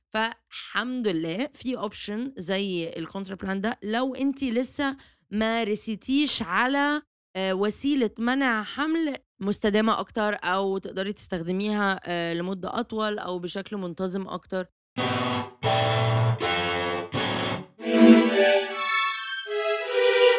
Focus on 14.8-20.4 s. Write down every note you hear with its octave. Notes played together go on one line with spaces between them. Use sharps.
B3 F#4 G4
A#2 A4 D5 E5 G5
F4 A4 F5
D3 F#3 B3 F#4 C#5
A3 A#3 E4 G4 B4
G4 D5 F#5 G#5 A5
C#6 E6 A6
G6
G#4 E5
G4 A#4 B4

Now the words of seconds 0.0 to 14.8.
فالحمد لله في option زي ال Contraplan ده. لو انت لسه ما رسيتيش على آه، وسيلة منع حمل مستدامة أكتر أو تقدري تستخدميها آه، لمدة أطول أو بشكل منتظم أكتر.